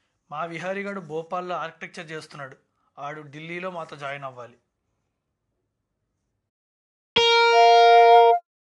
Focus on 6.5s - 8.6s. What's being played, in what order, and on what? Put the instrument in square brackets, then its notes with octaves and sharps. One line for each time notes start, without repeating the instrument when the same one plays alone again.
[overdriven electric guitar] A#4
[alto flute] F5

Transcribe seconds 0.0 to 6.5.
మా విహారీగాడు భోపాల్లో ఆర్కిటెక్చర్ చేస్తున్నాడు. ఆడు ఢిల్లీలో మాతో జాయిన్ అవ్వాలి.